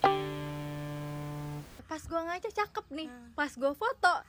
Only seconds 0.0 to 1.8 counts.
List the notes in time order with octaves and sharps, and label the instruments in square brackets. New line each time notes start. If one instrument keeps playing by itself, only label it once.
[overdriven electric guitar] D3 [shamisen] G4 G5